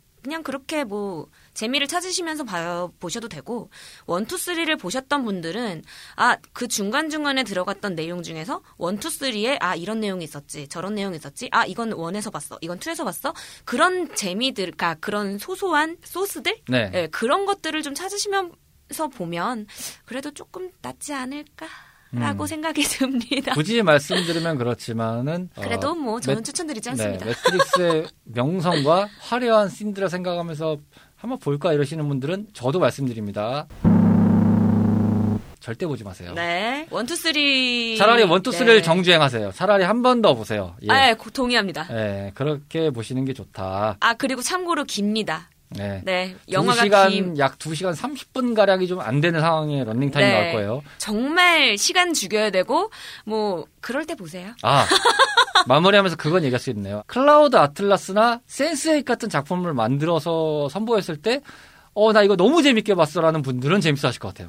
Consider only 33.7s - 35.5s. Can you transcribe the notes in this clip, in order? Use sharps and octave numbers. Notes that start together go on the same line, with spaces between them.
G#2 F3 G#3 A#3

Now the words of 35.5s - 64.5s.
절대 보지 마세요. 네. one two three. 차라리 one two three를 네. 정주행하세요. 차라리 한 번 더 보세요. 예. 아, 예, 고- 동의합니다. 예, 그렇게 보시는 게 좋다. 아, 그리고 참고로 깁니다. 네. 네. 두 영화가 시간 긴. 약 2시간 30분 가량이 좀 안 되는 상황에 런닝 타임이 네. 나올 거예요. 정말 시간 죽여야 되고, 뭐, 그럴 때 보세요. 아. 마무리하면서 그건 얘기할 수 있네요. 클라우드 아틀라스나 센스에잇 같은 작품을 만들어서 선보였을 때 어, 나 이거 너무 재밌게 봤어라는 분들은 재밌어 하실 것 같아요.